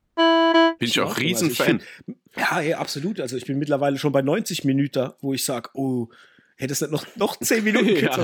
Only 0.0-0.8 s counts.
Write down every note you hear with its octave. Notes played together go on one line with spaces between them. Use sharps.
E4
E4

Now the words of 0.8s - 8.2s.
Bin ich auch Riesenfan. Also ja, ja, absolut. Also ich bin mittlerweile schon bei 90 Minuten, wo ich sage, oh, hätte es nicht noch, noch zehn Minuten kürzer ja.